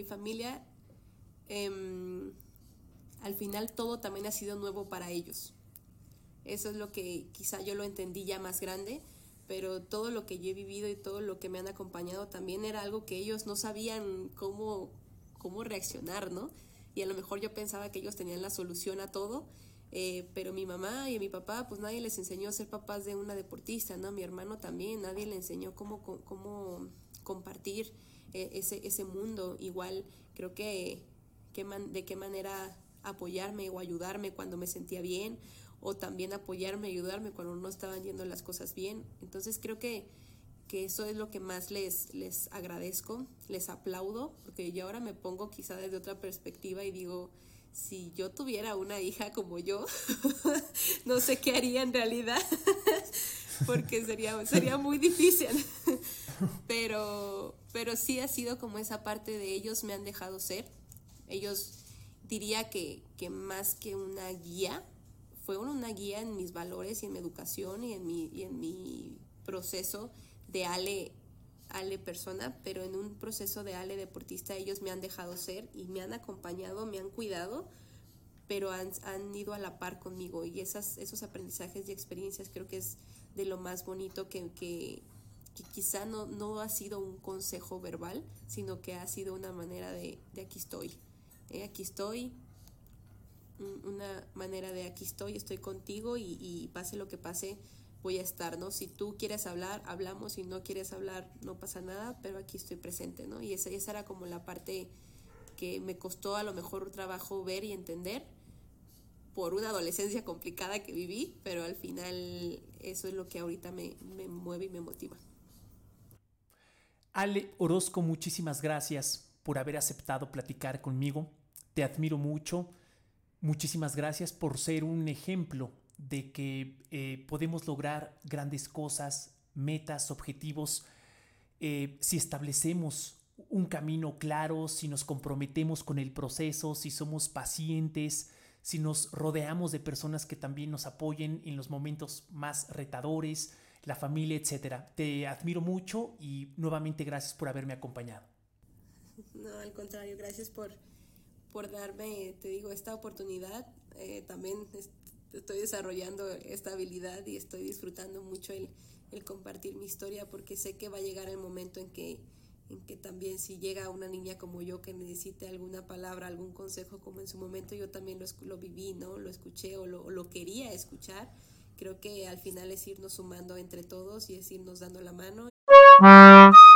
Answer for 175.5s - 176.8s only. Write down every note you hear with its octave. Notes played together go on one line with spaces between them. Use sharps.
C#5
G3
D#6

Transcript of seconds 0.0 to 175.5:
familia, em, al final todo también ha sido nuevo para ellos. Eso es lo que quizá yo lo entendí ya más grande, pero todo lo que yo he vivido y todo lo que me han acompañado también era algo que ellos no sabían cómo, cómo reaccionar, ¿no? Y a lo mejor yo pensaba que ellos tenían la solución a todo, eh, pero mi mamá y mi papá, pues nadie les enseñó a ser papás de una deportista, ¿no? Mi hermano también, nadie le enseñó cómo, cómo compartir e, ese, ese mundo. Igual creo que, de qué manera apoyarme o ayudarme cuando me sentía bien o también apoyarme, ayudarme cuando no estaban yendo las cosas bien. Entonces creo que, que eso es lo que más les, les agradezco, les aplaudo, porque yo ahora me pongo quizá desde otra perspectiva y digo, si yo tuviera una hija como yo, no sé qué haría en realidad, porque sería, sería muy difícil. pero, pero sí ha sido como esa parte de ellos me han dejado ser. Ellos diría que, que más que una guía, fue una guía en mis valores y en mi educación y en mi, y en mi proceso de Ale, Ale persona, pero en un proceso de Ale deportista ellos me han dejado ser y me han acompañado, me han cuidado, pero han, han ido a la par conmigo y esas, esos aprendizajes y experiencias creo que es de lo más bonito que, que, que quizá no, no ha sido un consejo verbal, sino que ha sido una manera de, de aquí estoy. Eh, aquí estoy, una manera de aquí estoy, estoy contigo y, pase lo que pase, voy a estar, ¿no? Si tú quieres hablar, hablamos, si no quieres hablar, no pasa nada, pero aquí estoy presente, ¿no? Y esa, esa era como la parte que me costó a lo mejor trabajo ver y entender por una adolescencia complicada que viví, pero al final eso es lo que ahorita me, me mueve y me motiva. Ale Orozco, muchísimas gracias por haber aceptado platicar conmigo. Te admiro mucho. Muchísimas gracias por ser un ejemplo de que eh, podemos lograr grandes cosas, metas, objetivos, eh, si establecemos un camino claro, si nos comprometemos con el proceso, si somos pacientes, si nos rodeamos de personas que también nos apoyen en los momentos más retadores, la familia, etc. Te admiro mucho y nuevamente gracias por haberme acompañado. No, al contrario, gracias por, por darme, te digo, esta oportunidad. Eh, también estoy desarrollando esta habilidad y estoy disfrutando mucho el, compartir mi historia porque sé que va a llegar el momento en que en que también si llega una niña como yo que necesite alguna palabra, algún consejo, como en su momento yo también lo, lo viví, ¿no? Lo escuché o lo, quería escuchar, creo que al final es irnos sumando entre todos y es irnos dando la mano